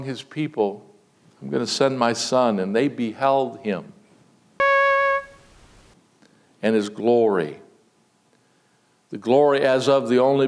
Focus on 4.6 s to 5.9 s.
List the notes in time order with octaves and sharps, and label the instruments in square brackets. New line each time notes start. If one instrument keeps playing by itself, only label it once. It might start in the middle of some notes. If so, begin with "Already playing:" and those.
Already playing: [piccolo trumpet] C#5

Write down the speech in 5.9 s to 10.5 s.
and his glory. The glory as of the only